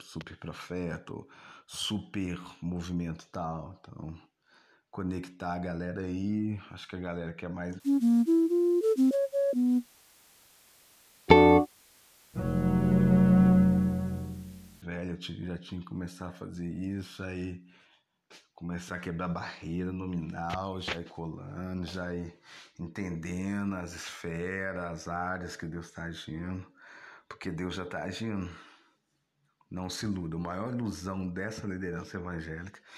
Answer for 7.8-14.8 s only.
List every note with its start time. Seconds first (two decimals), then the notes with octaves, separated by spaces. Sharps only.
7.85 C#4
8.01 A#3
8.27 E4
8.49 F4
8.82 A4
8.97 C4
9.12 C#5
9.33 C#5
9.54 B3
11.30 F2 D4 F#4 A4
12.37 F1 F#3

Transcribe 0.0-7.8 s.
super profeta, super movimento tal. Então, conectar a galera aí, acho que a galera que é mais